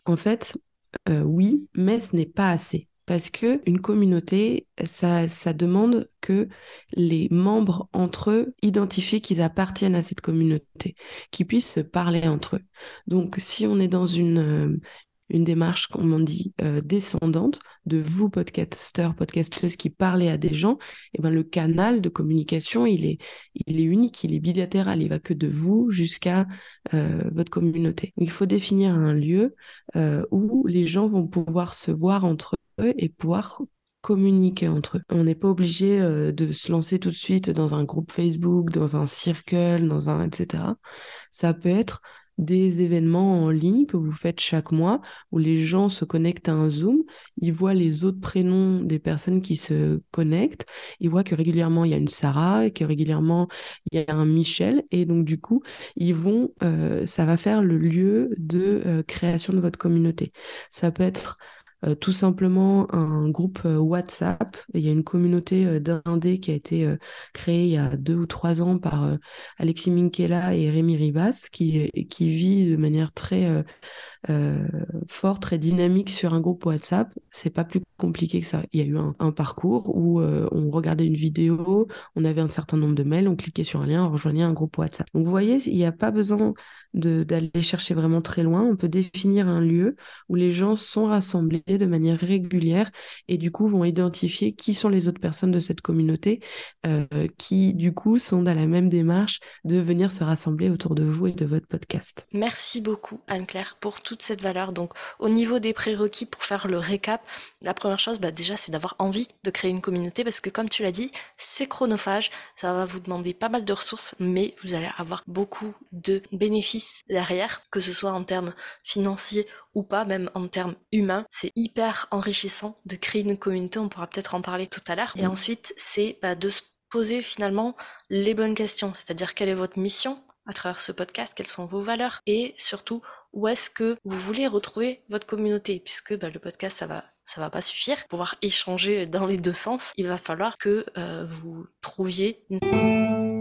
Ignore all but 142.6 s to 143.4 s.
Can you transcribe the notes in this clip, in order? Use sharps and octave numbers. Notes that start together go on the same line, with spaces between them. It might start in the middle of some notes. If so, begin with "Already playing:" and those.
G4
A2 A3 A4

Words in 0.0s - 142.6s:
En fait, euh, oui, mais ce n'est pas assez. Parce que une communauté, ça, ça demande que les membres entre eux identifient qu'ils appartiennent à cette communauté, qu'ils puissent se parler entre eux. Donc, si on est dans une, euh, une démarche, comme on dit, euh, descendante de vous, podcasteurs, podcasteuses qui parlez à des gens, et eh ben le canal de communication, il est, il est unique, il est bilatéral, il va que de vous jusqu'à euh, votre communauté. Il faut définir un lieu euh, où les gens vont pouvoir se voir entre eux et pouvoir communiquer entre eux. On n'est pas obligé de se lancer tout de suite dans un groupe Facebook, dans un circle, dans un etc. Ça peut être des événements en ligne que vous faites chaque mois où les gens se connectent à un Zoom, ils voient les autres prénoms des personnes qui se connectent, ils voient que régulièrement il y a une Sarah, que régulièrement il y a un Michel, et donc du coup, ils vont, euh, ça va faire le lieu de euh, création de votre communauté. Ça peut être euh, tout simplement un groupe euh, WhatsApp. Il y a une communauté euh, d'indés qui a été créée il y a deux ou trois ans par Alexis Minkela et Rémi Ribas, qui, qui vit de manière très fort, très dynamique sur un groupe WhatsApp. C'est pas plus compliqué que ça. Il y a eu un, parcours où euh, on regardait une vidéo, on avait un certain nombre de mails, on cliquait sur un lien, on rejoignait un groupe WhatsApp. Donc vous voyez, il n'y a pas besoin d'aller chercher vraiment très loin. On peut définir un lieu où les gens sont rassemblés de manière régulière et du coup vont identifier qui sont les autres personnes de cette communauté euh, qui du coup sont dans la même démarche de venir se rassembler autour de vous et de votre podcast. Merci beaucoup Anne-Claire pour toute cette valeur. Donc au niveau des prérequis pour faire le récap, la première chose bah, déjà c'est d'avoir envie de créer une communauté parce que comme tu l'as dit, c'est chronophage, ça va vous demander pas mal de ressources mais vous allez avoir beaucoup de bénéfices derrière, que ce soit en termes financiers ou pas, même en termes humains. C'est hyper enrichissant de créer une communauté, on pourra peut-être en parler tout à l'heure. Et ensuite c'est bah, de se poser finalement les bonnes questions, c'est-à-dire quelle est votre mission à travers ce podcast, quelles sont vos valeurs et surtout où est-ce que vous voulez retrouver votre communauté? Puisque bah, le podcast ça va ça va pas suffire. Pour pouvoir échanger dans les deux sens il va falloir que euh, vous trouviez une